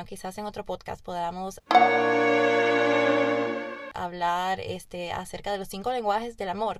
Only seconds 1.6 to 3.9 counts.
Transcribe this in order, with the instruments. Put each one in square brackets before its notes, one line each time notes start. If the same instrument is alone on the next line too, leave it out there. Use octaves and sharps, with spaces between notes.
[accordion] A#2 [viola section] D4 C#5 [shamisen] E4 F#5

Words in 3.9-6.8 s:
hablar este, acerca de los cinco lenguajes del amor,